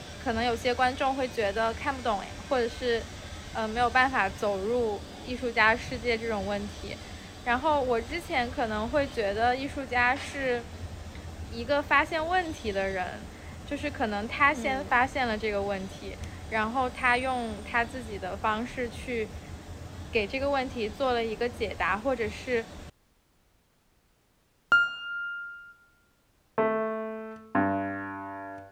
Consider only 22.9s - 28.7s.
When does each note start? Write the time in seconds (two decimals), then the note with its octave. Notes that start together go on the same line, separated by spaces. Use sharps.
24.72 F6
26.58 A3
27.55 G2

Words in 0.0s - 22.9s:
可能有些观众会觉得看不懂，或者是，呃，没有办法走入艺术家世界这种问题。然后我之前可能会觉得艺术家是一个发现问题的人，就是可能他先发现了这个问题，然后他用他自己的方式去给这个问题做了一个解答，或者是